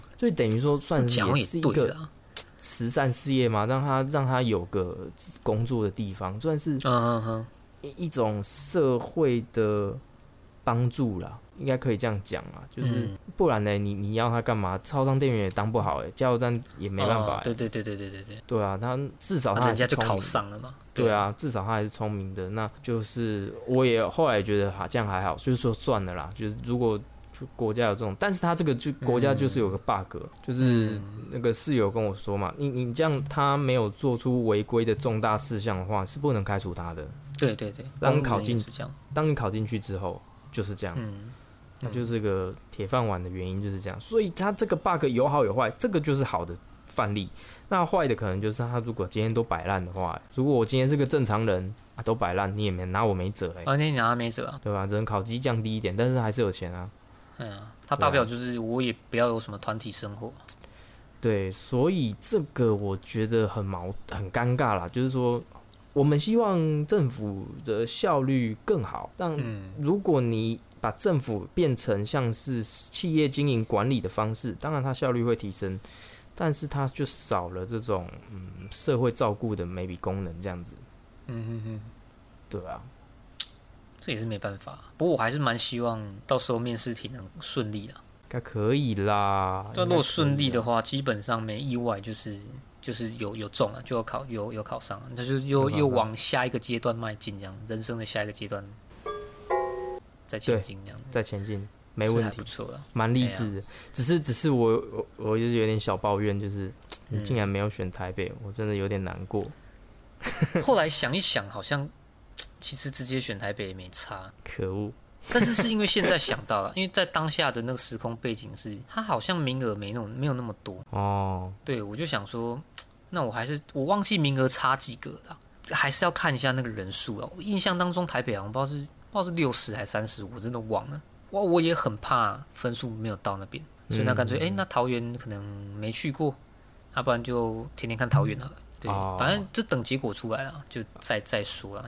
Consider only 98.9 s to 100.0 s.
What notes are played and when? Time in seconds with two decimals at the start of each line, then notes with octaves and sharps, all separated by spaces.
99.06 G#4 D5 D6
99.50 F#4 G4 B4 C5 E5 G#5